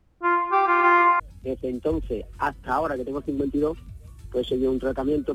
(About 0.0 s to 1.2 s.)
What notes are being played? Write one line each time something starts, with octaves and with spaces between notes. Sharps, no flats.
F4
G4
F4
F4